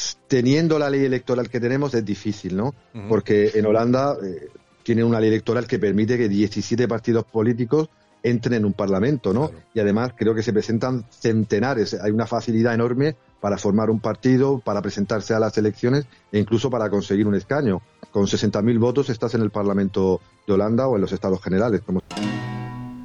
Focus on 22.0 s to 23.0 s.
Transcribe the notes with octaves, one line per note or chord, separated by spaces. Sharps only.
F2
G#2
B2